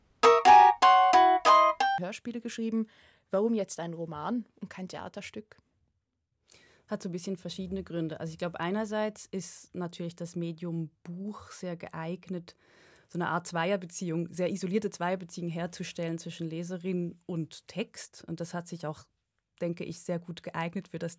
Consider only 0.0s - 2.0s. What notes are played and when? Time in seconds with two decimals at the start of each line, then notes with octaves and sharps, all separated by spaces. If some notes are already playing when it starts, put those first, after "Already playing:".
0.23 A#4 E5 C#6 D#6
0.45 F#4 G4 G#5 A#5
0.82 C#5 F#5 C6
1.13 E4 F#4
1.45 E4 D#5 F#5 C6
1.80 G5